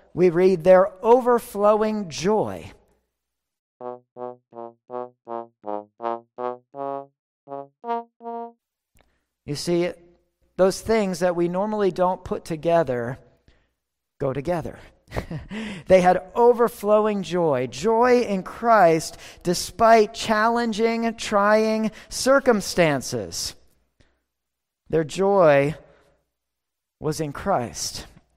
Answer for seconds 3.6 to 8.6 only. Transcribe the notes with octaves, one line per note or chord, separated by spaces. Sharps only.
B2
B2
A#2
B2
A#2
G#2
A#2
B2
C#3
C#3
A#3
A#3